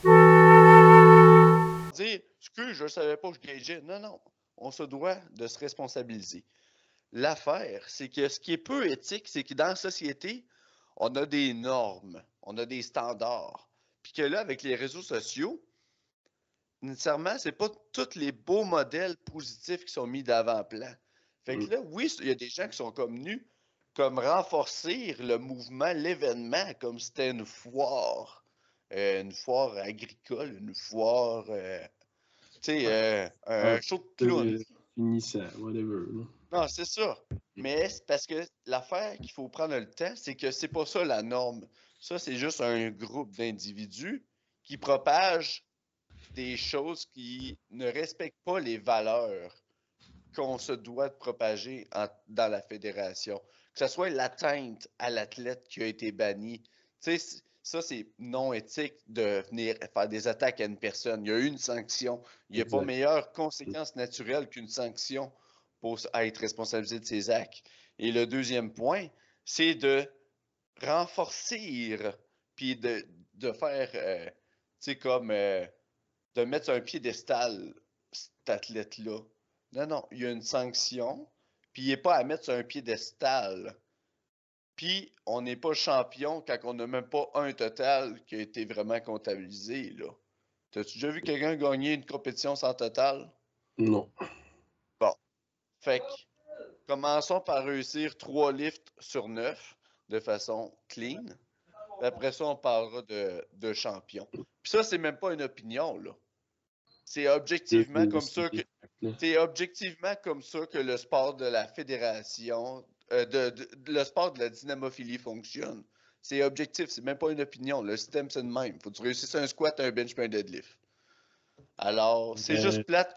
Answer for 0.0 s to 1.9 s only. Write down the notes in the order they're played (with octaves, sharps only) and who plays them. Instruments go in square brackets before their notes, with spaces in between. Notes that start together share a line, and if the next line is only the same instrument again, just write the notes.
[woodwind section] E3 F#4 A4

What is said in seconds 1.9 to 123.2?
dire, que je ne savais pas je gageais. Non, non on se doit de se responsabiliser. L'affaire, c'est que ce qui est peu éthique, c'est que dans la société, on a des normes, on a des standards. Puis que là, avec les réseaux sociaux, nécessairement, ce n'est pas tous les beaux modèles positifs qui sont mis d'avant-plan. Fait que mm. là, oui, il y a des gens qui sont comme nus, comme renforcer le mouvement, l'événement, comme c'était une foire, euh, une foire agricole, une foire euh, tu sais, euh, un show de clown. Finissant, whatever. Non, c'est ça. Mais c'est parce que l'affaire qu'il faut prendre le temps, c'est que c'est pas ça la norme. Ça, c'est juste un groupe d'individus qui propagent des choses qui ne respectent pas les valeurs qu'on se doit de propager dans la fédération. Que ce soit l'atteinte à l'athlète qui a été banni. Tu sais, ça, c'est non éthique de venir faire des attaques à une personne. Il y a eu une sanction. Il n'y a pas meilleure conséquence naturelle qu'une sanction pour être responsabilisé de ses actes. Et le deuxième point, c'est de renforcer, puis de, faire, euh, tu sais, comme euh, de mettre un piédestal, cet athlète-là. Non, non, il y a une sanction, puis il n'est pas à mettre sur un piédestal. Puis on n'est pas champion quand on n'a même pas un total qui a été vraiment comptabilisé, là. T'as-tu déjà vu quelqu'un gagner une compétition sans total? Non. Bon. Fait que, commençons par réussir trois lifts sur neuf de façon clean. après ça, on parlera de, de champion. Puis ça, c'est même pas une opinion, là. C'est objectivement comme ça que c'est objectivement comme ça que le sport de la fédération, euh, de, le sport de la dynamophilie fonctionne. C'est objectif, c'est même pas une opinion. Le système, c'est le même. Faut que tu réussisses un squat, un bench, un deadlift. Alors, c'est juste plate